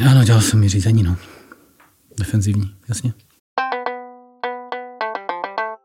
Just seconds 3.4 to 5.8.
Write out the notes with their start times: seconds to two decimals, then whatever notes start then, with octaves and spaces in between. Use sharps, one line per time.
3.58 C4
3.72 B3
3.86 B3
4.44 B3
4.72 B3
5.01 A3
5.15 G3
5.29 F3
5.44 G3
5.58 A3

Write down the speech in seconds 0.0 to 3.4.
Ano, dělal jsem mi řízení, no. Defenzivní, jasně.